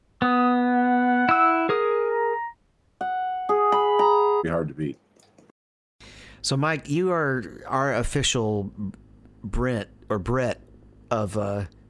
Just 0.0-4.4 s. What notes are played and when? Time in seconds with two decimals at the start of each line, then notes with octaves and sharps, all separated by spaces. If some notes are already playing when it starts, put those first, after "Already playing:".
0.22 B3 D#6
0.59 F#5
1.29 E4 E6
1.69 G#4 A#4 D#6
2.09 A#5
3.01 F#5
3.49 G#4
3.72 B5
3.99 A#5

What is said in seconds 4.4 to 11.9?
be hard to beat. So, Mike, you are our official Brent or Brett of uh,